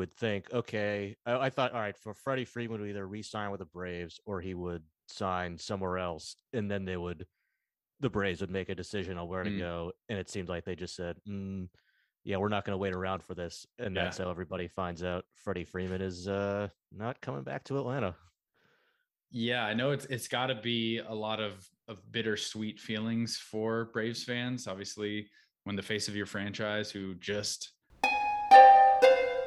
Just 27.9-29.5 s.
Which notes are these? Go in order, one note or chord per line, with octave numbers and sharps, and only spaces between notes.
G#5
C5 D5 D#5 G5
B4 C5 F5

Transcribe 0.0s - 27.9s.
would think, okay, I, I thought, all right, for Freddie Freeman would either re-sign with the Braves or he would sign somewhere else, and then they would the Braves would make a decision on where to mm. go, and it seemed like they just said, mm, "Yeah, we're not going to wait around for this," and yeah. that's how everybody finds out Freddie Freeman is uh, not coming back to Atlanta. Yeah, I know it's it's got to be a lot of of bittersweet feelings for Braves fans. Obviously, when the face of your franchise, who just